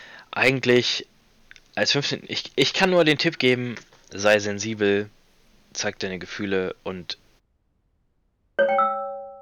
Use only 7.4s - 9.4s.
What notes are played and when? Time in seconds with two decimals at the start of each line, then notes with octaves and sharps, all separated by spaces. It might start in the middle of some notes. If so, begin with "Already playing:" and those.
8.59 C#5
8.69 G5
8.78 E6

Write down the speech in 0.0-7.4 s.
eigentlich als 15, ich, ich kann nur den Tipp geben, sei sensibel, zeig deine Gefühle und,